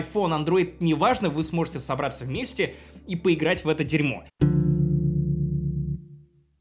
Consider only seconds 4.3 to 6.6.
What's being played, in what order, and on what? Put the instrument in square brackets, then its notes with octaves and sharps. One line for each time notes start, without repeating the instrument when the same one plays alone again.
[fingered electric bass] C#2 D3 F3